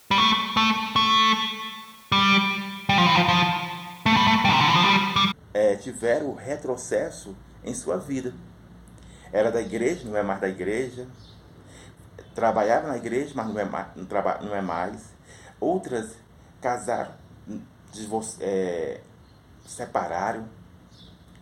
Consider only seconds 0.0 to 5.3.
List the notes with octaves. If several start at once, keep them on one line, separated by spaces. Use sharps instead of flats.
G3
A3
A3
A3
G3
G3
F3
E3
F3
F3
A3
G3
A3
G3
C3
D3
E3
F3
G3
G3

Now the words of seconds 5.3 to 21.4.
é, tiveram retrocesso em sua vida. Era da igreja, não é mais da igreja, trabalhava na igreja, mas não é, não, traba, não é mais. Outras casaram, é, separaram.